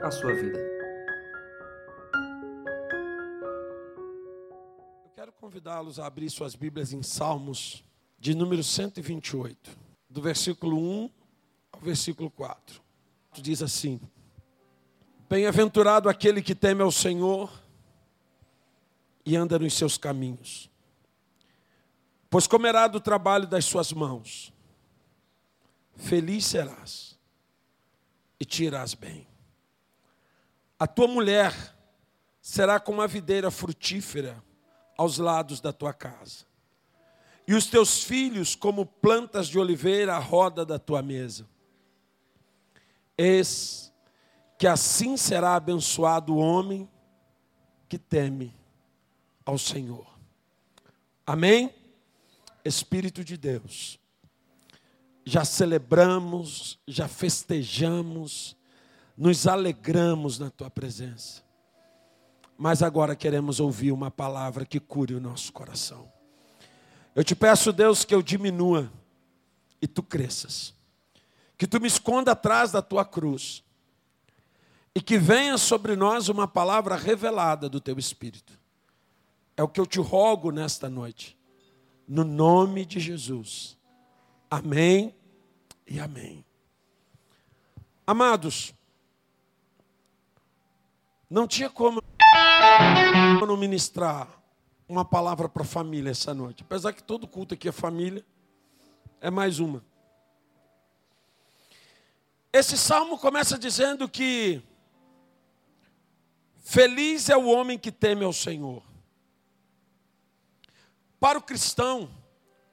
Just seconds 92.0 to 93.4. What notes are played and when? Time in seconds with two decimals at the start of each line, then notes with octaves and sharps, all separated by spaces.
92.22 A5
92.35 E4
92.61 E5 A5
92.80 C#3 F3
92.95 F#4
93.14 F#3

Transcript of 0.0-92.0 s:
a sua vida. Eu quero convidá-los a abrir suas Bíblias em Salmos, de número 128, do versículo 1 ao versículo 4. Diz assim: Bem-aventurado aquele que teme ao Senhor e anda nos seus caminhos pois comerá do trabalho das suas mãos. Feliz serás e te irás bem. A tua mulher será como a videira frutífera aos lados da tua casa, e os teus filhos como plantas de oliveira à roda da tua mesa. Eis que assim será abençoado o homem que teme ao Senhor. Amém? Espírito de Deus, já celebramos, já festejamos, nos alegramos na tua presença. Mas agora queremos ouvir uma palavra que cure o nosso coração. Eu te peço, Deus, que eu diminua e tu cresças. Que tu me esconda atrás da tua cruz. E que venha sobre nós uma palavra revelada do teu Espírito. É o que eu te rogo nesta noite no nome de Jesus. Amém e amém. Amados, não tinha como